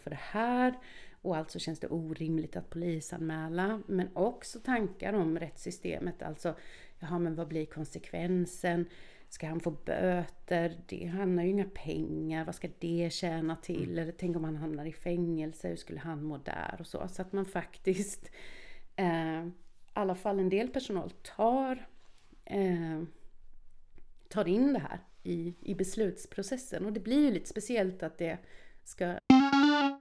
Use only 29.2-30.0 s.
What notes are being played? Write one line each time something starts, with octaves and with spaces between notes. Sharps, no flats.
C4
C#4
C#4
D4
C#4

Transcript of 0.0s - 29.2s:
för det här och alltså känns det orimligt att polisanmäla. Men också tankar om rättssystemet, alltså jaha men vad blir konsekvensen? Ska han få böter? Det handlar ju inga pengar, vad ska det tjäna till? Eller tänk om han hamnar i fängelse, hur skulle han må där? Och så, så att man faktiskt, eh, i alla fall en del personal tar eh, tar in det här i, i beslutsprocessen. Och det blir ju lite speciellt att det ska,